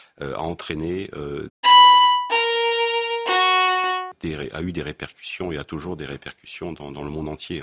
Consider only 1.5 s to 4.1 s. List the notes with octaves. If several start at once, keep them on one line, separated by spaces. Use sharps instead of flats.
B5
A#4
F#4